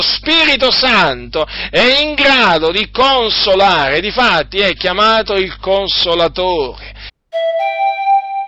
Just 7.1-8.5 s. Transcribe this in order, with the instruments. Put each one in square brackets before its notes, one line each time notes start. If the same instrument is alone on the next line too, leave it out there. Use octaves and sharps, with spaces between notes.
[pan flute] E5
G5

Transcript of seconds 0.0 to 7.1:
Spirito Santo è in grado di consolare, difatti è chiamato il consolatore.